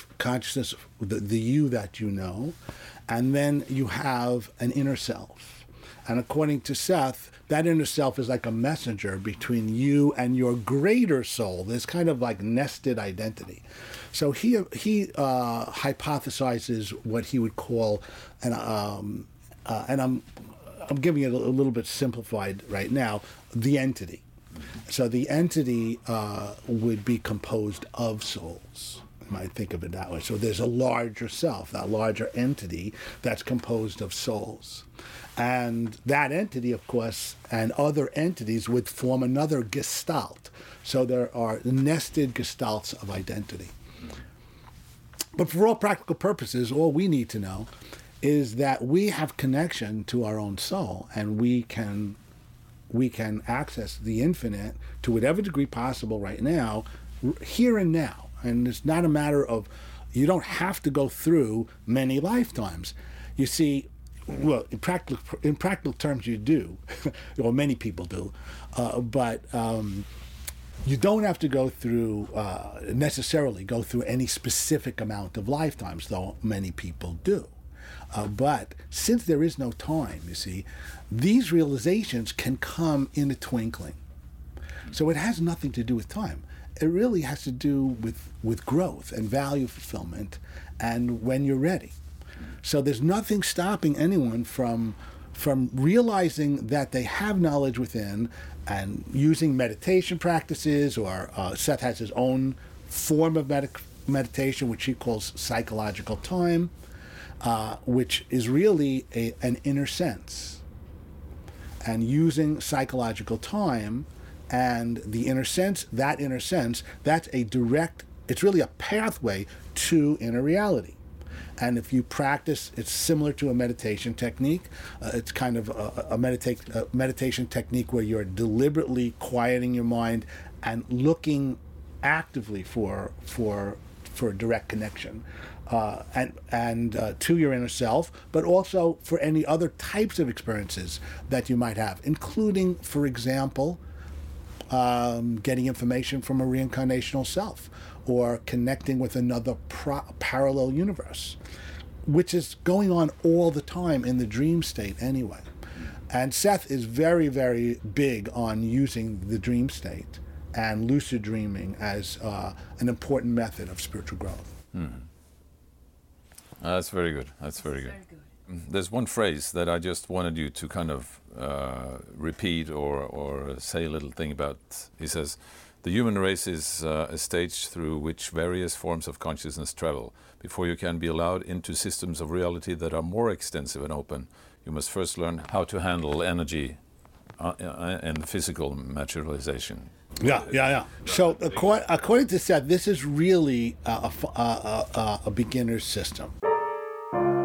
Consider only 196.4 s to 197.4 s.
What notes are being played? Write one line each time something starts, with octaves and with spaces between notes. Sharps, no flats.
G#4 A4 D5 A#5
C#2 F4 D5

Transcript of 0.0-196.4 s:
consciousness, the, the you that you know, and then you have an inner self. And according to Seth, that inner self is like a messenger between you and your greater soul. There's kind of like nested identity. So he he uh, hypothesizes what he would call an um, uh, and I'm I'm giving it a, a little bit simplified right now the entity. So the entity uh, would be composed of souls. You might think of it that way. So there's a larger self, that larger entity that's composed of souls. And that entity, of course, and other entities would form another gestalt. So there are nested gestalts of identity. But for all practical purposes, all we need to know is that we have connection to our own soul and we can we can access the infinite to whatever degree possible right now, here and now. And it's not a matter of, you don't have to go through many lifetimes. You see, well, in practical, in practical terms, you do, or many people do, uh, but um, you don't have to go through uh, necessarily go through any specific amount of lifetimes, though many people do. Uh, but since there is no time, you see, these realizations can come in a twinkling. So it has nothing to do with time. It really has to do with, with growth and value fulfillment and when you're ready. So there's nothing stopping anyone from from realizing that they have knowledge within and using meditation practices, or uh, Seth has his own form of med- meditation, which he calls psychological time, uh, which is really a, an inner sense. And using psychological time and the inner sense, that inner sense, that's a direct, it's really a pathway to inner reality. And if you practice, it's similar to a meditation technique. Uh, it's kind of a, a, medita- a meditation technique where you're deliberately quieting your mind and looking actively for for for a direct connection, uh, and and uh, to your inner self, but also for any other types of experiences that you might have, including, for example, um, getting information from a reincarnational self or connecting with another pro- parallel universe, which is going on all the time in the dream state anyway. And Seth is very, very big on using the dream state and lucid dreaming as uh, an important method of spiritual growth. Uh, that's very good. That's very good. Mm, There's one phrase that I just wanted you to kind of uh, repeat or, or say a little thing about. He says, The human race is uh, a stage through which various forms of consciousness travel. Before you can be allowed into systems of reality that are more extensive and open, you must first learn how to handle energy and physical materialization. Yeah, yeah, yeah. So, according, according to Seth, this is really a beginner's system.